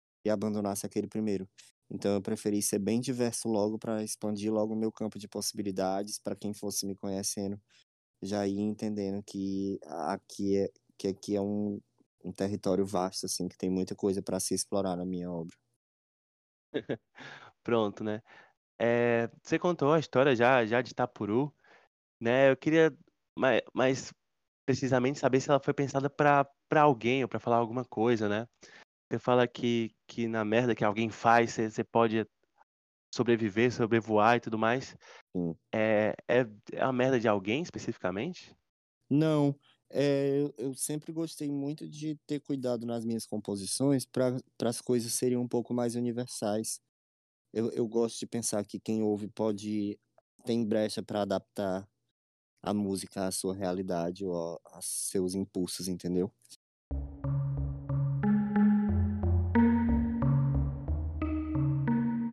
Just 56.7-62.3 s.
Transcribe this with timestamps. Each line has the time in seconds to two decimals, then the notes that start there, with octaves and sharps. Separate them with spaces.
56.91 C#2
57.24 C#3
57.57 C#2
57.89 C#3
58.23 G#3
58.56 G#3
58.89 F2
59.23 F2
59.55 A#3
59.89 C#2
60.22 C#3
60.55 C#2
60.88 D#2
61.22 D#4
61.55 C#3
61.87 A#3